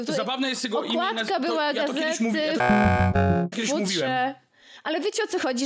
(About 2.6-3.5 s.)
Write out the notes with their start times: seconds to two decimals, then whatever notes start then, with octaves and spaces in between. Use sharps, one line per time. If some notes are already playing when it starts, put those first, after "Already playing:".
Already playing: B2
2.69 G#3
2.84 F#2
2.99 F#2
3.14 F#2 C#3
3.29 F3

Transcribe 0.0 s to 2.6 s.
tutaj zabawne jest jego imię Okładka naz- to- była ja to gazety, mówi- ja to